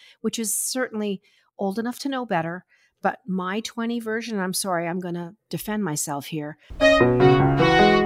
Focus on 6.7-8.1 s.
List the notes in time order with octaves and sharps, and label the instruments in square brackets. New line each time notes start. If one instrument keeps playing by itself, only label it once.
[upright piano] C#4 [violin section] D#5
[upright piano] B2
[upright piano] C#3 [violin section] F#4
[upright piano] C#2
[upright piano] E3 [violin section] F#4
[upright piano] G#3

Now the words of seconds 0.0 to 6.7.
which is certainly old enough to know better. But my 20 version, I'm sorry, I'm going to defend myself here.